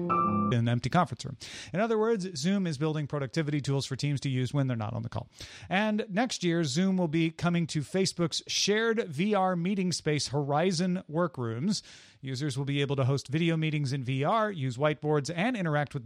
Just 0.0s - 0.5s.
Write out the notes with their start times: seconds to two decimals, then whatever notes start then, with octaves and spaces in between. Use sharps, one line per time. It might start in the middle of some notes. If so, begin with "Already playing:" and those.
Already playing: F3
0.10 D6 E6
0.24 G#2 D6